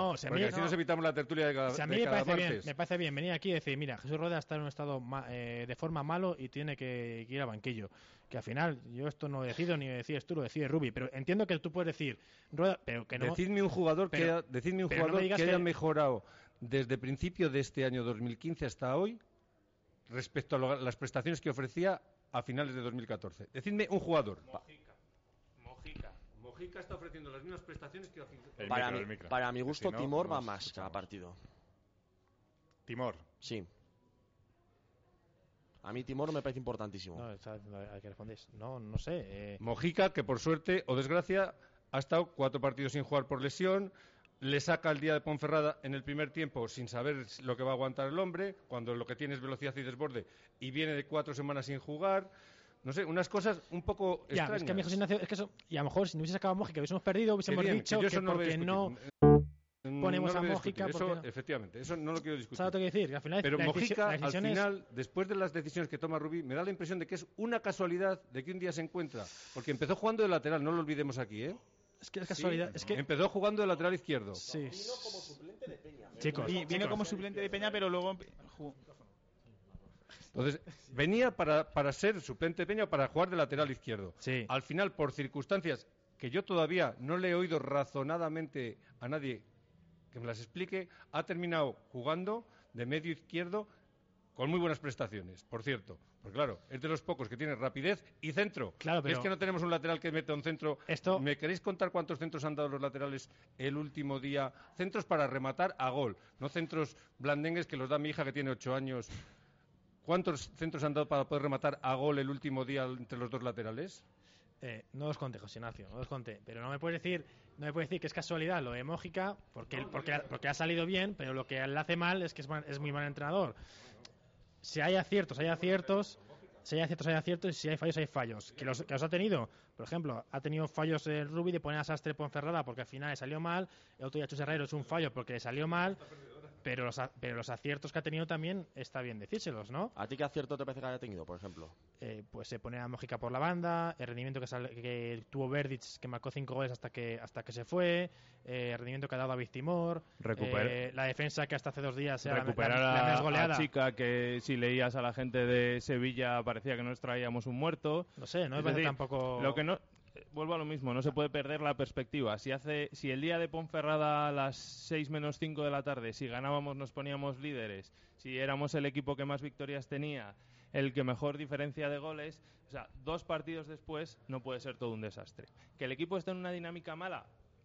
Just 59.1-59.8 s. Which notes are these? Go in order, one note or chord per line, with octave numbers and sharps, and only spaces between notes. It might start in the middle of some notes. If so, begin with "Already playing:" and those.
D2 D3